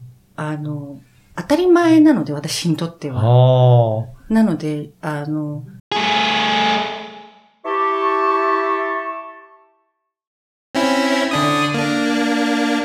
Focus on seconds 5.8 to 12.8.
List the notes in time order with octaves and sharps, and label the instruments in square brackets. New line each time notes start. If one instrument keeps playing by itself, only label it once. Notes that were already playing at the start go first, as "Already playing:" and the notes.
[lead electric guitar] A3 G#4
[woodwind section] E4 G4 A5 C#6
[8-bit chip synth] C4 C#4 E4
D3 D4 D#6
A#3 D4